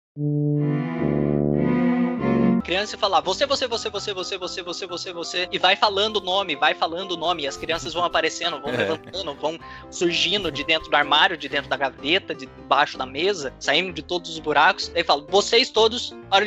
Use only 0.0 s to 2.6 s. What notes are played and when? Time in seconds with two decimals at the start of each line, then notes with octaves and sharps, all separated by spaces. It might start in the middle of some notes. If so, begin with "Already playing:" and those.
0.18 D3
0.58 E3 B3 F4
0.99 D2
1.54 F3 B3
2.19 C#2 F#3 A#3 F4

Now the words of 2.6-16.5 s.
criança e falar você, você, você, você, você, você, você, você, você. E vai falando o nome, vai falando o nome. E as crianças vão aparecendo, vão É. levantando, vão surgindo de dentro do armário, de dentro da gaveta, de debaixo da mesa, saindo de todos os buracos. Daí fala, vocês todos hora